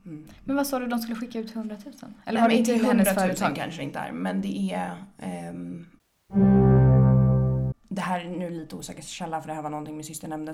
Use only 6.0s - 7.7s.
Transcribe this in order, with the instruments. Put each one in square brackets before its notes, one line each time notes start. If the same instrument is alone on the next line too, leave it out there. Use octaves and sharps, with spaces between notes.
[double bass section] C2 C3 G3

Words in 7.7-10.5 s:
det här är nu lite osäker källa för det här var någonting min syster nämnde